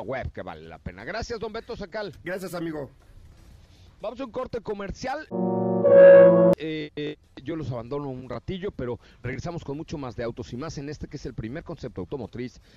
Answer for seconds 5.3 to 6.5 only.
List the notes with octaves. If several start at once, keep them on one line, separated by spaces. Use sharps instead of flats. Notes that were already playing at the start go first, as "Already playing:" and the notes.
Already playing: A#2 F#3
A2 F3 B4 C#5